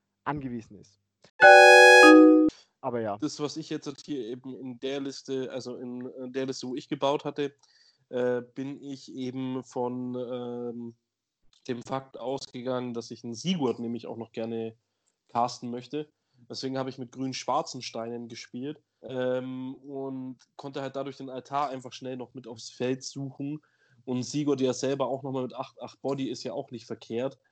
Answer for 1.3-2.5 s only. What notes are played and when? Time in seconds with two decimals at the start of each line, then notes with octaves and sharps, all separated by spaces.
1.42 F#4 B4 D5 G5 G#5 F#6
2.03 D#4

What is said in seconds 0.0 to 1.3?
angewiesen ist.